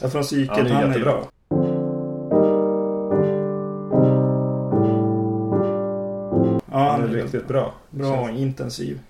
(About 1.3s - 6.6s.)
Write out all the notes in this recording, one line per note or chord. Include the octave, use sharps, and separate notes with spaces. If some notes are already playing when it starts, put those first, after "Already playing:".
D3 F3 C4
G3 A#3 D#4
D3 G3 D4 G4
C3 G3 C4 D#4 G4
A2 G3 D4
G3 D4 F4
A2 F3 C4 G4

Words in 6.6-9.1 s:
Ja, han är riktigt bra. Bra och intensiv.